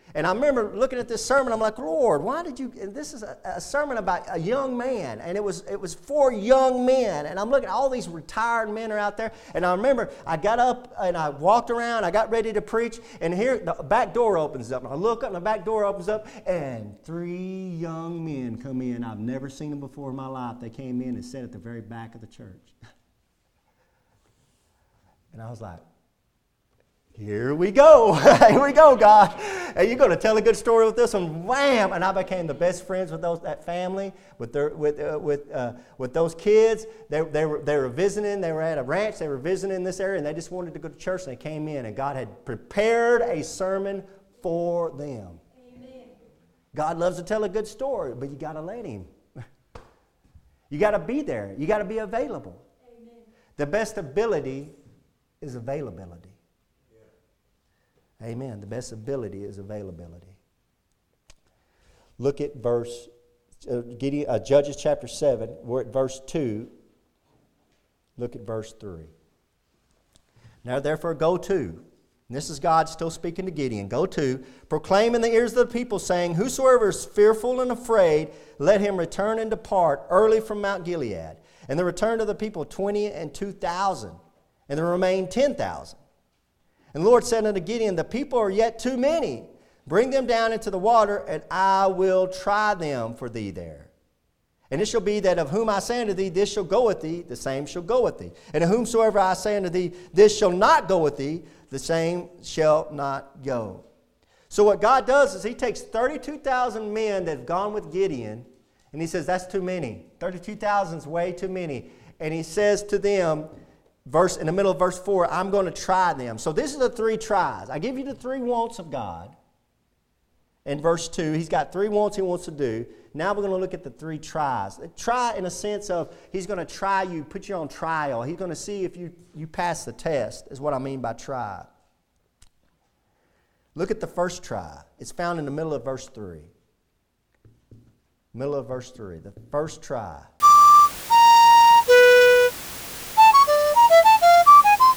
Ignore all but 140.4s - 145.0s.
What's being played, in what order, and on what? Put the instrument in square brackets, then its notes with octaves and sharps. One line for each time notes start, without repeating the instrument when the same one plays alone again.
[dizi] D6
A#5
B4
A5
C#6
D5
A#5
E5
A5
F5
D6
G#5
C6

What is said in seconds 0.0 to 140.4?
And I remember looking at this sermon, I'm like, Lord, why did you? this is a, a, sermon about a young man, and it was, it was for young men. And I'm looking, all these retired men are out there. And I remember I got up and I walked around, I got ready to preach, and here the back door opens up. And I look up, and the back door opens up, and three young men come in. I've never seen them before in my life. They came in and sat at the very back of the church. and I was like, here we go. Here we go, God. And you're going to tell a good story with this one. Wham! And I became the best friends with those, that family, with, their, with, uh, with, uh, with those kids. They, they, were, they were visiting. They were at a ranch. They were visiting this area, and they just wanted to go to church. And they came in, and God had prepared a sermon for them. Amen. God loves to tell a good story, but you got to let Him. you got to be there. You got to be available. Amen. The best ability is availability. Amen. The best ability is availability. Look at verse uh, Gideon, uh, Judges chapter 7, we're at verse 2. Look at verse 3. Now, therefore, go to. this is God still speaking to Gideon. Go to, proclaim in the ears of the people, saying, Whosoever is fearful and afraid, let him return and depart early from Mount Gilead. And the return of the people 20 and 2,000, and the remain 10,000. And the Lord said unto Gideon, The people are yet too many. Bring them down into the water, and I will try them for thee there. And it shall be that of whom I say unto thee, This shall go with thee, the same shall go with thee. And of whomsoever I say unto thee, This shall not go with thee, the same shall not go. So, what God does is He takes 32,000 men that have gone with Gideon, and He says, That's too many. 32,000 is way too many. And He says to them, verse in the middle of verse 4 i'm going to try them. So this is the three tries. I give you the three wants of god. In verse 2 he's got three wants he wants to do. Now we're going to look at the three tries. Try in a sense of he's going to try you put you on trial. He's going to see if you, you pass the test is what i mean by try. Look at the first try. It's found in the middle of verse 3 middle of verse 3 the first try